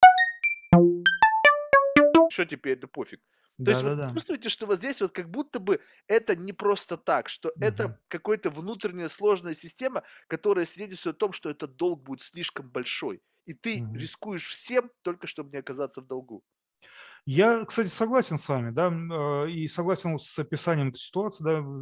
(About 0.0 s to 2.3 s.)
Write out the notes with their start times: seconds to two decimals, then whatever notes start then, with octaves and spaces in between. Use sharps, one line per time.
0.03 F#5
0.18 A#6
0.44 D7
0.73 F3
1.06 G6
1.22 A5
1.45 D5
1.73 C#5
1.96 D4
2.15 E4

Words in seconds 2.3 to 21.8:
что теперь, да пофиг. То да, есть да, вот да. чувствуете, что вот здесь вот как будто бы это не просто так, что угу. это какая-то внутренняя сложная система, которая свидетельствует о том, что этот долг будет слишком большой. И ты угу. рискуешь всем, только чтобы не оказаться в долгу. Я, кстати, согласен с вами, да, э, и согласен с описанием этой ситуации, да,